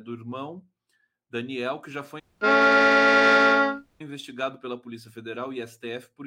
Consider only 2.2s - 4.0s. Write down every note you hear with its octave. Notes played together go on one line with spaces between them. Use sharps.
A3 C#4 F6